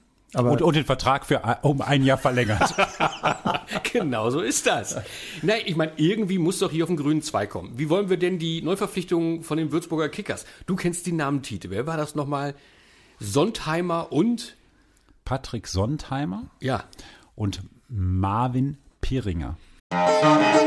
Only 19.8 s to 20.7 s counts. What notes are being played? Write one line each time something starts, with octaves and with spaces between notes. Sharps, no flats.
F2
C4 A4
D3
G#2 C3
D#4 F#4 A4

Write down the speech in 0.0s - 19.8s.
Aber Und, und den Vertrag für ein- um ein Jahr verlängert. genau so ist das. Na, ich meine, irgendwie muss doch hier auf den grünen Zweig kommen. Wie wollen wir denn die Neuverpflichtung von den Würzburger Kickers? Du kennst die Namen Tite. Wer war das nochmal? Sondheimer und, Patrick Sontheimer ja, und Marvin Piringer.